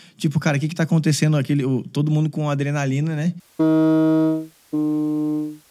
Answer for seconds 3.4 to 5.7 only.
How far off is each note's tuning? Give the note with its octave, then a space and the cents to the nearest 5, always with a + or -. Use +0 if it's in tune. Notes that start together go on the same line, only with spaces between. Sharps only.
D#3 +30
D#3 -45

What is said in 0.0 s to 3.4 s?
Tipo, cara, o que que tá acontecendo? Aquele, o- todo mundo com adrenalina, né?